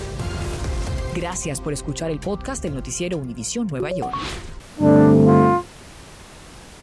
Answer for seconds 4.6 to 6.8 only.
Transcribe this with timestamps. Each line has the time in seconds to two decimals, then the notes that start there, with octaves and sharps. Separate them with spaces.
4.80 G2 D3 A3 C4 D4
5.26 F4